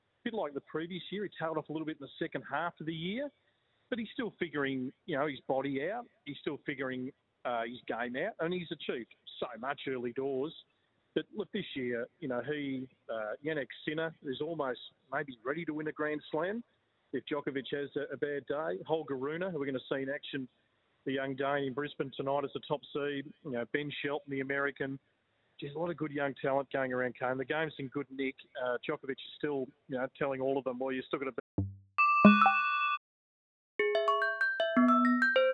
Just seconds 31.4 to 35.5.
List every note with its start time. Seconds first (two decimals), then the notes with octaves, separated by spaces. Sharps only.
31.58 G2
31.98 D6 E7
32.25 G#3 C#6 F#6
32.41 G5 E6
33.79 G#4
33.95 E5
34.08 C#6
34.22 G6
34.41 G6
34.60 E5
34.77 B3
34.88 E6
35.05 A#6
35.22 G6
35.36 C5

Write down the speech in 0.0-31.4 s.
a bit like the previous year. He tailed off a little bit in the second half of the year, but he's still figuring, you know, his body out. He's still figuring uh, his game out, and he's achieved so much early doors. But look, this year, you know, he, uh, Jannik Sinner, is almost maybe ready to win a Grand Slam if Djokovic has a, a bad day. Holger Rune, who we're going to see in action, the young Dane in Brisbane tonight as a top seed. You know, Ben Shelton, the American. There's a lot of good young talent going around, Kane. The game's in good nick. Uh, Djokovic is still, you know, telling all of them, well, you're still going to